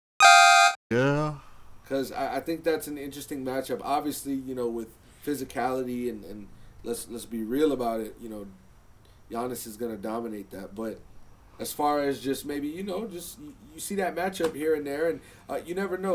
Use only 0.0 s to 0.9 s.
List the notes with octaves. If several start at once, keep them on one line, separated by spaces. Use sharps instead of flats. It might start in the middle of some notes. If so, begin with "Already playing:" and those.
F5 G5 D#6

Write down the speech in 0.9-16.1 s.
Yeah. Because I, I think that's an interesting matchup. Obviously, you know, with physicality and, and let's let's be real about it. You know, Giannis is gonna dominate that. But as far as just maybe you know, just you, you see that matchup here and there, and uh, you never know.